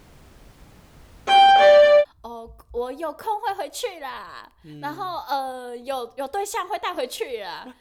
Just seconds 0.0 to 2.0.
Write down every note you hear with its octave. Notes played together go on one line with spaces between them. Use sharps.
G5
D5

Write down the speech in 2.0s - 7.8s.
哦，我有空会回去啦，嗯、然后呃，有有对象会带回去啦，